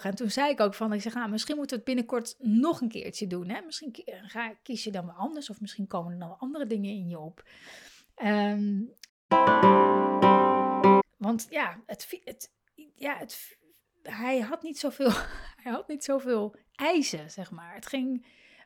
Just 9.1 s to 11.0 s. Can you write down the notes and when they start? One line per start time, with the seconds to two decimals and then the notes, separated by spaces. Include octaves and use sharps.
9.31 C4 E4
9.47 A3 D4
9.63 G3 C4
10.22 G3 C4
10.84 G3 C4